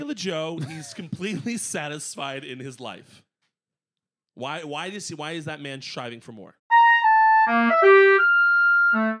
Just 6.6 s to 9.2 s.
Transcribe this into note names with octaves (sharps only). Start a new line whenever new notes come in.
A#5
A5
A#3
E5
G4
F6
A3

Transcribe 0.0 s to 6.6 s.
regular Joe. He's completely satisfied in his life. Why? Why does he? Why is that man striving for more?